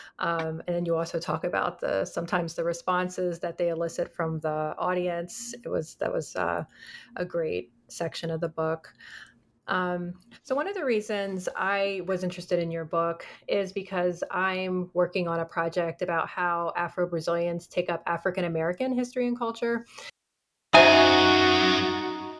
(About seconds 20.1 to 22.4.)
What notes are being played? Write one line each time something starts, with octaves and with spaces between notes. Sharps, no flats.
F#2 D#4 F#4 C5 E5 G#5